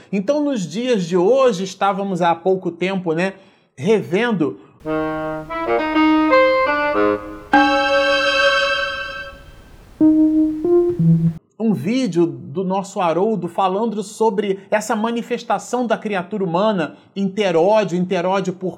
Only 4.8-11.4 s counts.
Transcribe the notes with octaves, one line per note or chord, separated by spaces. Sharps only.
D#3
E4
A#2
D#4
D#4
C5
D4
G#2
D4 C#5 E6 G6
D#4
F4
E3